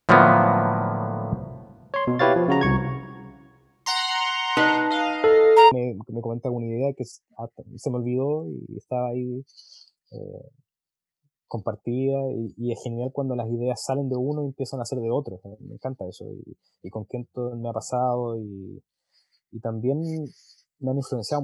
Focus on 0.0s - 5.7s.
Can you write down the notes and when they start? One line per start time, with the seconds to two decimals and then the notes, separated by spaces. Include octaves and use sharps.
0.09 A2 D3 F3 F#3 A#3 B3
1.94 C#5 C6
2.07 B2
2.19 E4 G4 B4 C#5 F5 A6
2.36 F3
2.48 C#3 F#4 A#5
2.61 C2 C#6 G#6
3.86 F#5 A#5 C6
4.57 D#4 B4 A5
4.90 D#5 F5
5.24 A4
5.57 A#5